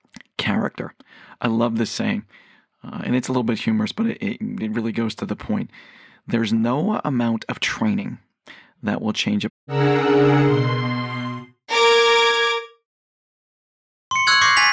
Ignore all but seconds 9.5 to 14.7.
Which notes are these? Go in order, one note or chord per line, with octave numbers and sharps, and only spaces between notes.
C#3 D4 G#4 A#4 F#5 E6
B2 C6
A#4 D6 G#6
C6 C#7
C#6 E6 F#6 G#6 C#7 F#7
C#6 D6 F#6 G6 A#6 C7
G#5 A6 B6 F7